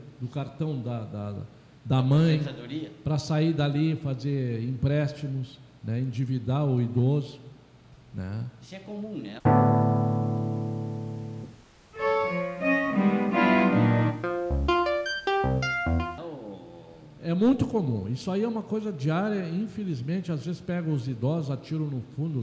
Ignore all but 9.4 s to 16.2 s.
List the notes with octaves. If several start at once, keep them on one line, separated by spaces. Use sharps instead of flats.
A2 D3 B3 E4
A4 C#5
F3
C#4 D#5
D#3 G3 G#3 B3
F#3 G3 B3 D4 E4 F4
A#2 D#3 D4 D#4
F3
C#2
F4
D5
G6
G4
C2
F5
E2
F4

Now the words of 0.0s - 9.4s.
do cartão da, da, da mãe, para sair dali e fazer empréstimos, né, endividar o idoso. Né? Isso é comum, né?